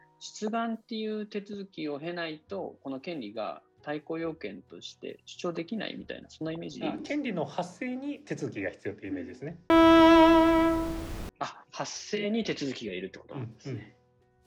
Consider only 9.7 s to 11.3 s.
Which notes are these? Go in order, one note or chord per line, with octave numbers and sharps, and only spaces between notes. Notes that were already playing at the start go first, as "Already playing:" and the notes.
Already playing: E4